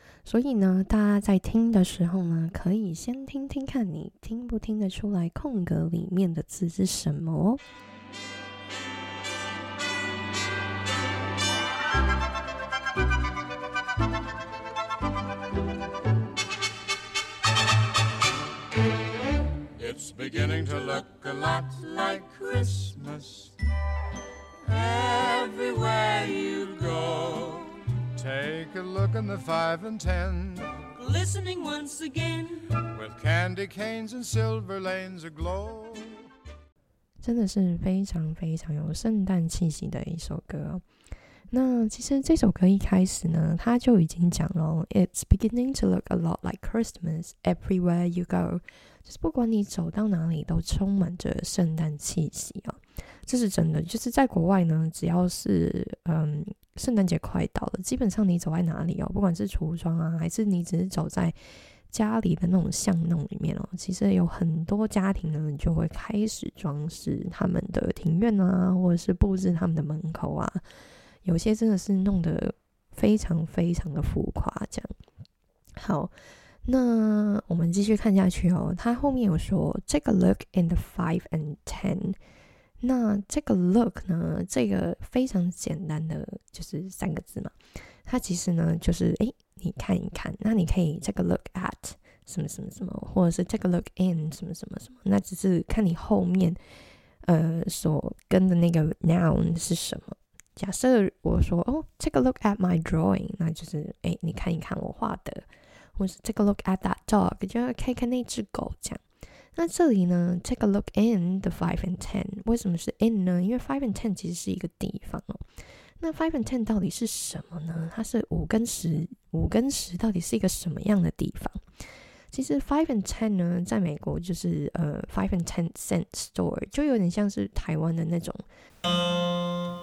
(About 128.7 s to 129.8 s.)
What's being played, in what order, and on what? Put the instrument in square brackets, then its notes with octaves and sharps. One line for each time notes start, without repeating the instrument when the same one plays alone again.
[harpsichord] F3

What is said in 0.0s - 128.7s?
所以呢，大家在听的时候呢，可以先听听看，你听不听得出来空格里面的字是什么哦。It's beginning to look a lot like Christmas everywhere you go. Take a look in the five and ten, glistening once again with candy canes and silver lanes aglow. 真的是非常非常有圣诞气息的一首歌。那其实这首歌一开始呢，它就已经讲了，It's beginning to look a lot like Christmas everywhere you go。就是不管你走到哪里，都充满着圣诞气息啊！这是真的。就是在国外呢，只要是嗯圣诞节快到了，基本上你走在哪里哦，不管是橱窗啊，还是你只是走在家里的那种巷弄里面哦，其实有很多家庭呢，就会开始装饰他们的庭院啊，或者是布置他们的门口啊。有些真的是弄得非常非常的浮夸，这样。好，那我们继续看下去哦。他后面有说，take a look in the five and ten。那这个 look 呢，这个非常简单的就是三个字嘛。它其实呢就是，诶，你看一看。那你可以 take a look at，什么什么什么，或者是 take a look in 什么什么什么，那只是看你后面 呃所跟的那个 noun 是什么。假设我说哦，take a look at my drawing，那就是哎，你看一看我画的，或是 take a look at that dog，就要看看那只狗这样。那这里呢，take a look in the five and ten，为什么是 in 呢？因为 five and ten 其实是一个地方哦。那 five and ten 到底是什么呢？它是五跟十，五跟十到底是一个什么样的地方？其实 five and ten 呢，在美国就是呃 five and ten cent store，就有点像是台湾的那种